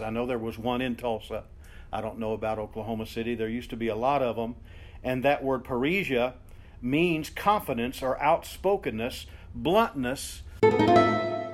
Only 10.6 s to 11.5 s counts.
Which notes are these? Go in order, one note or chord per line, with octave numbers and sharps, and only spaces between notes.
A4
B3
D#4
F4
E5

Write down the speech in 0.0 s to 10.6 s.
I know there was one in Tulsa. I don't know about Oklahoma City. There used to be a lot of them. And that word parrhesia means confidence or outspokenness, bluntness,